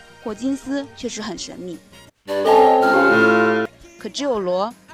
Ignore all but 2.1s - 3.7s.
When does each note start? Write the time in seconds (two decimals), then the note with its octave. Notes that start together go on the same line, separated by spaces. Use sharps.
2.28 G2 D5
2.45 C4 C#4 A4 D#5 A5
2.81 C#2 F6
2.93 C#3 F4 G4
3.09 A2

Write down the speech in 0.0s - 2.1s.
霍金斯确实很神秘，